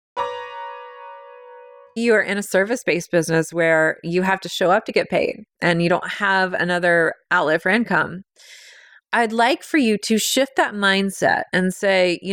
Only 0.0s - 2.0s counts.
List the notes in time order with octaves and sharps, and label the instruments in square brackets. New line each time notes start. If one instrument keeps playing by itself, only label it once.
[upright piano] B4 C#5 A#5 D6 A#6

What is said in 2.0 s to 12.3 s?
you're in a service based business where you have to show up to get paid and you don't have another outlet for income. I'd like for you to shift that mindset and say, you